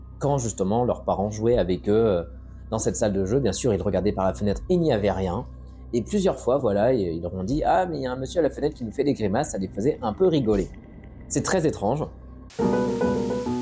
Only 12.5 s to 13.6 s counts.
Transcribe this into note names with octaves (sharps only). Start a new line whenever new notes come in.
C#2 B2 G3 A#4
B4
A#4
C#2 B2 G3 B4
A#4
B4
B2